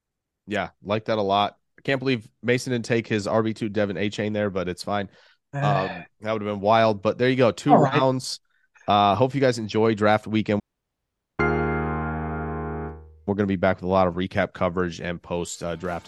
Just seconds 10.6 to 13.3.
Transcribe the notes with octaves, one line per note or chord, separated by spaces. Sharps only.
D#2 F4 G#4 F6 C7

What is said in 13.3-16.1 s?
We're going to be back with a lot of recap coverage and post uh, draft